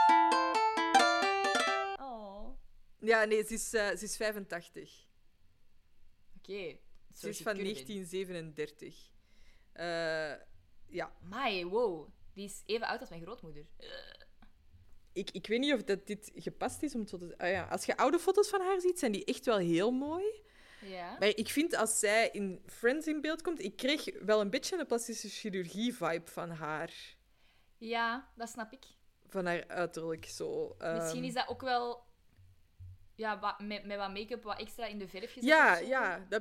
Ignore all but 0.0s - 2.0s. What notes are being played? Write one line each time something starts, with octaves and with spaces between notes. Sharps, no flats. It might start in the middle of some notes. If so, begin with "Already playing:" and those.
Already playing: F5 A5
E4
C5
A4
E4
G5
D5 F5
G4
D5
F5
E5
G4